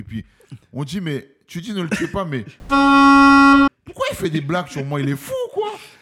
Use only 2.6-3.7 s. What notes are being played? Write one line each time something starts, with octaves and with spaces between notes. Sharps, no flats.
C#4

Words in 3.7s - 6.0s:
pourquoi il fait des blagues sur moi? Il est fou, quoi